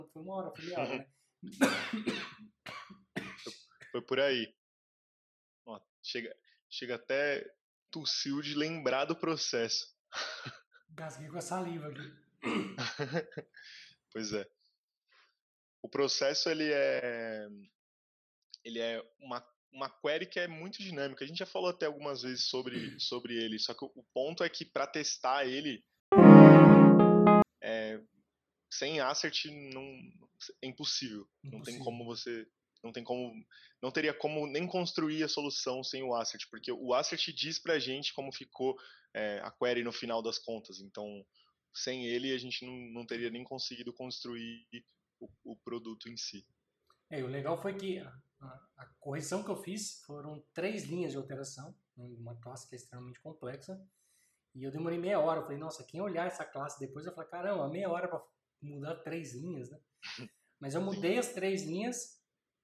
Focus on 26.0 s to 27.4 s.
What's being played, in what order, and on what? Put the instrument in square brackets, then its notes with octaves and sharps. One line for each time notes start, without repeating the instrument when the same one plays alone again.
[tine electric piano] G4
[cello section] D#3 G#3 C#4 [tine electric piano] F3 F4
[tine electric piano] G#3 G#4
G#3 G#4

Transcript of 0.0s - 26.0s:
Foi uma hora, foi meia hora, né? foi por aí. Ó, chega, chega até tossiu de lembrar do processo. Gasguei com a saliva aqui. pois é. O processo ele é ele é uma uma query que é muito dinâmica. A gente já falou até algumas vezes sobre, sobre ele, só que o ponto é que para testar ele,